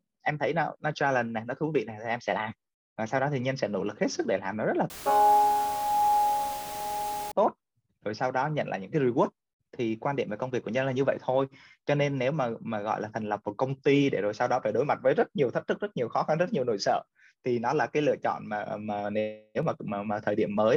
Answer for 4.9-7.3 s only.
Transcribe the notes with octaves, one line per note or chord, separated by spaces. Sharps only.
G#3 C#4 F#5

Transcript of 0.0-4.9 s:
em thấy nó nó challenge này nó thú vị này thì em sẽ làm. Và sau đó thì nhân sẽ nỗ lực hết sức để làm nó rất là